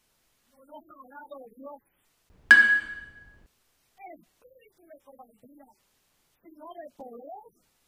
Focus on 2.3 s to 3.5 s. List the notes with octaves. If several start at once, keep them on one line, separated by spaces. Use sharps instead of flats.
G#6